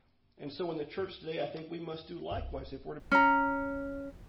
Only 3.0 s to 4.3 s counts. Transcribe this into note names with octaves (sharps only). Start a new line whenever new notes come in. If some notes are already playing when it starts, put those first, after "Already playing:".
C#4 A#5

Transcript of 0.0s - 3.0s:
And so in the church today, I think we must do likewise if we're to